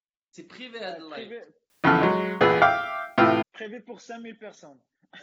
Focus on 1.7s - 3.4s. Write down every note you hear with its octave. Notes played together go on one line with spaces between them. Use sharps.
A#1 E2 C#3 A4 F6
F#3 G#3
A1 E2 A#2 G#4 B4 E6
E5 F5 G5 D6 F6
A2 C3 E3 F4 G5 E6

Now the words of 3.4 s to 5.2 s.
privé pour 5000 personnes